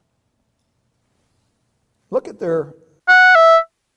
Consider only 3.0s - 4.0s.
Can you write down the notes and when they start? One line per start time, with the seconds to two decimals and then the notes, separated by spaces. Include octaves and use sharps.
3.09 F#5
3.35 E5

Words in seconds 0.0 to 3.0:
Look at their